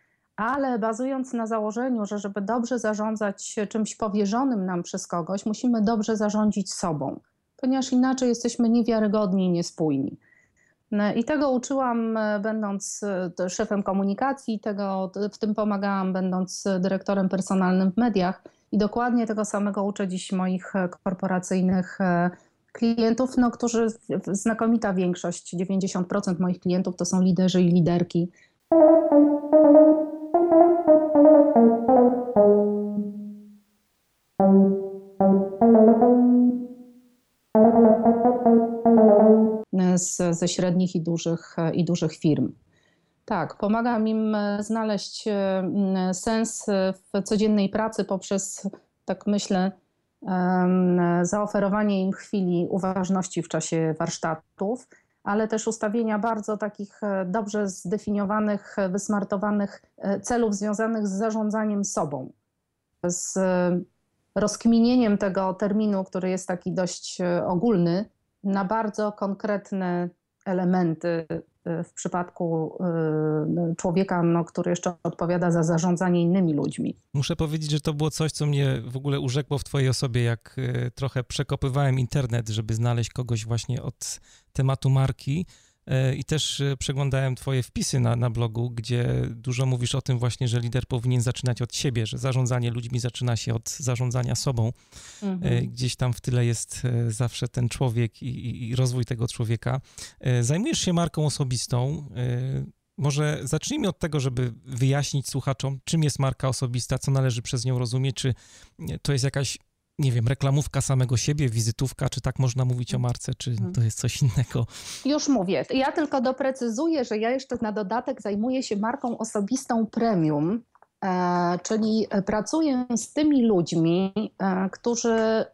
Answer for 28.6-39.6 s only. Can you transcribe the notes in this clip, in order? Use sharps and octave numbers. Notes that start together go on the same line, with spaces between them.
E4
D#4
E4
D4
D#4
D4
D#4
F4
E4
F4
D#4
D4
D#4
D4
A#3
C4
B3
G#3
G3
G3
A#3
A3
A#3
B3
A3
A#3
A#3
A3
A#3
B3
A#3
A#3
A3
G#3
A3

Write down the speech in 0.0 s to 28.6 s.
ale bazując na założeniu, że żeby dobrze zarządzać czymś powierzonym nam przez kogoś, musimy dobrze zarządzić sobą, ponieważ inaczej jesteśmy niewiarygodni i niespójni. I tego uczyłam, e, będąc e, szefem komunikacji, tego, w tym pomagałam, będąc dyrektorem personalnym w mediach, i dokładnie tego samego uczę dziś moich e, korporacyjnych klientów, no, którzy, znakomita większość, 90% moich klientów to są liderzy i liderki